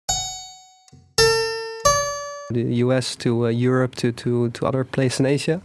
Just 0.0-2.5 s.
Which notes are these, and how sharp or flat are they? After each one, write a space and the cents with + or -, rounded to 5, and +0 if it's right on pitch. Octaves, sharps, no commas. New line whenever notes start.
F#5 +20
A4 +40
D5 -35